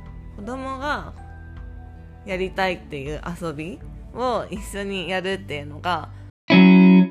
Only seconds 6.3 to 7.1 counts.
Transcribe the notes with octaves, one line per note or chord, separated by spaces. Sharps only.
F#3 C#4 E4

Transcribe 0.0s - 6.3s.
子供がやりたいっていう遊びを一緒にやるっていうのが